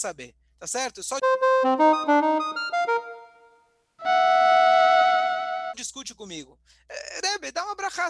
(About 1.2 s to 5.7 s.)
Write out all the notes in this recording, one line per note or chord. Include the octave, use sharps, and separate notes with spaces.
C5
C5
C4
D#4
D#6
D4
D#4
D#6
F6
F5
A#4
E5 F#5